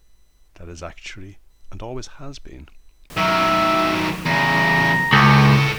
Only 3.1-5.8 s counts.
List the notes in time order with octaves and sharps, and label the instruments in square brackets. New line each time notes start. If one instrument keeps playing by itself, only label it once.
[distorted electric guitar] D#3 F#3 [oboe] E5
[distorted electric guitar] E2 C#3 [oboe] A#5
[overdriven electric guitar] C#2 [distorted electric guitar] A4 C#5